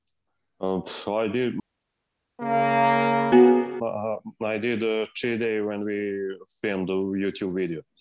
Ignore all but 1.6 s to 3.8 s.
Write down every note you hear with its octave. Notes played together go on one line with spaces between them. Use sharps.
C#3 A#3
B3 F#4 G#4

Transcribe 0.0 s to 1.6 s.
Uh, I did.